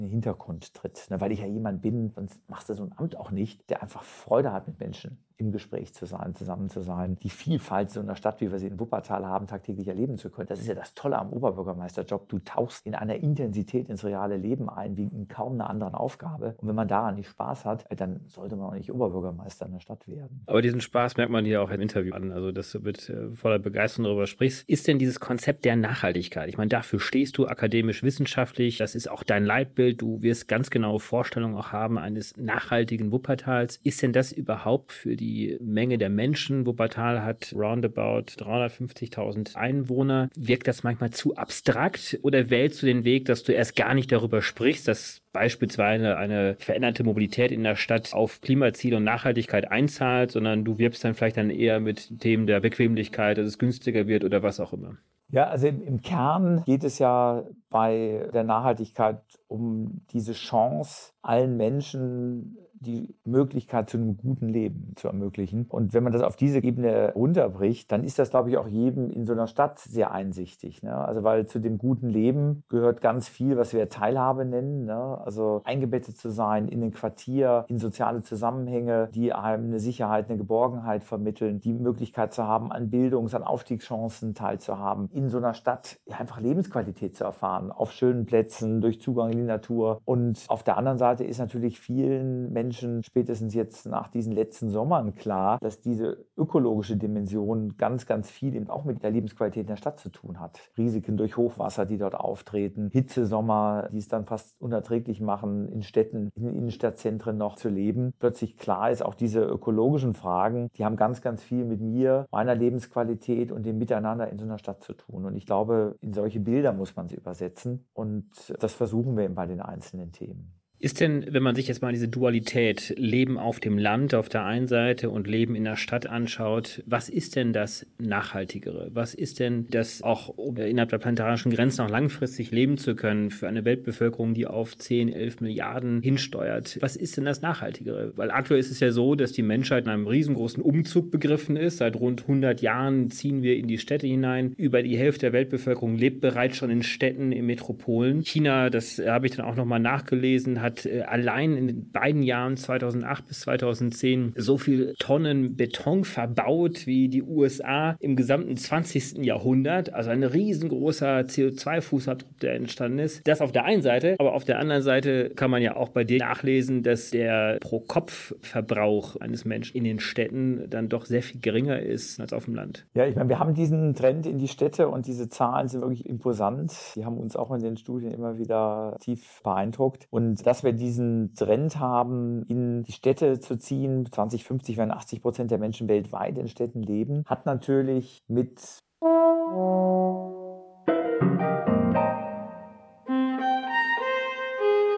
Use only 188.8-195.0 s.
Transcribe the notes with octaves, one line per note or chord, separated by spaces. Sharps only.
E4
F#3
E4 B4 E5 F5
A#4
C#3 F3 F#3 C#4 F#4 G4
G4 A#4 B4 D#5 F5 G5
F2 A2 G#3 A#3 C4
C5 C#5 D#5 G5 A5 A#5
C4
G5
A#5
C5
G#4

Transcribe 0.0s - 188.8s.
den Hintergrund tritt. Ne, weil ich ja jemand bin, sonst machst du so ein Amt auch nicht, der einfach Freude hat mit Menschen im Gespräch zu sein, zusammen zu sein, die Vielfalt so einer Stadt, wie wir sie in Wuppertal haben, tagtäglich erleben zu können. Das ist ja das Tolle am Oberbürgermeisterjob. Du tauchst in einer Intensität ins reale Leben ein, wie in kaum einer anderen Aufgabe. Und wenn man daran nicht Spaß hat, dann sollte man auch nicht Oberbürgermeister einer Stadt werden. Aber diesen Spaß merkt man hier auch im Interview an. Also, dass du mit äh, voller Begeisterung darüber sprichst. Ist denn dieses Konzept der Nachhaltigkeit? Ich meine, dafür stehst du akademisch, wissenschaftlich. Das ist auch dein Leitbild. Du wirst ganz genaue Vorstellungen auch haben eines nachhaltigen Wuppertals. Ist denn das überhaupt für die die Menge der Menschen. Wuppertal hat roundabout 350.000 Einwohner. Wirkt das manchmal zu abstrakt oder wählst du den Weg, dass du erst gar nicht darüber sprichst, dass beispielsweise eine veränderte Mobilität in der Stadt auf Klimaziele und Nachhaltigkeit einzahlt, sondern du wirbst dann vielleicht dann eher mit Themen der Bequemlichkeit, dass es günstiger wird oder was auch immer? Ja, also im, im Kern geht es ja bei der Nachhaltigkeit um diese Chance, allen Menschen die Möglichkeit zu einem guten Leben zu ermöglichen. Und wenn man das auf diese Ebene runterbricht, dann ist das, glaube ich, auch jedem in so einer Stadt sehr einsichtig. Ne? Also weil zu dem guten Leben gehört ganz viel, was wir Teilhabe nennen. Ne? Also eingebettet zu sein in den Quartier, in soziale Zusammenhänge, die einem eine Sicherheit, eine Geborgenheit vermitteln, die Möglichkeit zu haben, an Bildungs-, an Aufstiegschancen teilzuhaben, in so einer Stadt ja, einfach Lebensqualität zu erfahren. fahren, auf schönen Plätzen, durch Zugang in die Natur. Und auf der anderen Seite ist natürlich vielen Menschen spätestens jetzt nach diesen letzten Sommern klar, dass diese ökologische Dimension ganz, ganz viel eben auch mit der Lebensqualität in der Stadt zu tun hat. Risiken durch Hochwasser, die dort auftreten, Hitzesommer, die es dann fast unerträglich machen, in Städten, in Innenstadtzentren noch zu leben. Plötzlich klar ist auch diese ökologischen Fragen, die haben ganz, ganz viel mit mir, meiner Lebensqualität und dem Miteinander in so einer Stadt zu tun. Und ich glaube, in solche Bilder muss man sie übersetzen. Und das versuchen wir eben bei den einzelnen Themen. Ist denn, wenn man sich jetzt mal diese Dualität Leben auf dem Land auf der einen Seite und Leben in der Stadt anschaut, was ist denn das Nachhaltigere? Was ist denn das auch innerhalb der planetarischen Grenzen auch langfristig leben zu können für eine Weltbevölkerung, die auf 10, 11 Milliarden hinsteuert? Was ist denn das Nachhaltigere? Weil aktuell ist es ja so, dass die Menschheit in einem riesengroßen Umzug begriffen ist. Seit rund 100 Jahren ziehen wir in die Städte hinein. Über die Hälfte der Weltbevölkerung lebt bereits schon in Städten, in Metropolen. China, das habe ich dann auch nochmal nachgelesen, hat äh, allein in den beiden Jahren 2008 bis 2010 so viel Tonnen Beton verbaut wie die USA im gesamten 20. Jahrhundert. Also ein riesengroßer CO2-Fußabdruck, der entstanden ist. Das auf der einen Seite, aber auf der anderen Seite kann man ja auch bei dir nachlesen, dass der Pro-Kopf-Verbrauch eines Menschen in den Städten dann doch sehr viel geringer ist als auf dem Land. Ja, ich meine, wir haben diesen Trend in die Städte und diese Zahlen sind wirklich imposant. Die haben uns auch in den Studien immer wieder tief beeindruckt. Und das dass wir diesen Trend haben, in die Städte zu ziehen. 2050 werden 80 Prozent der Menschen weltweit in Städten leben, hat natürlich mit